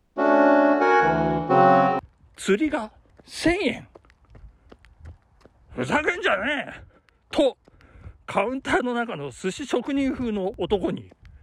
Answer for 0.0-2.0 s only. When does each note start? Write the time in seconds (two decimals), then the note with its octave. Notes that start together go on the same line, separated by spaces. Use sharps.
0.18 A3 C#4 D4 F#4
0.81 F#4 A#4 F#5 G#5
1.02 D2 E3
1.49 C#3 F#3 C4 F#4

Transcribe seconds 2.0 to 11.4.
釣りが 1000円。ふざけんじゃねえと、カウンターの中の寿司職人風の男に